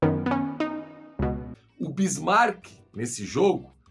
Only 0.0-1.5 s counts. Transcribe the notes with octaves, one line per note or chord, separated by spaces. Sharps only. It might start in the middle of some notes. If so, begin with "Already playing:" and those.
F#2 D#3 B3
B3
C#4
D#4
C#2 B2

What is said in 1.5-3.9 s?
O Bismarck, nesse jogo,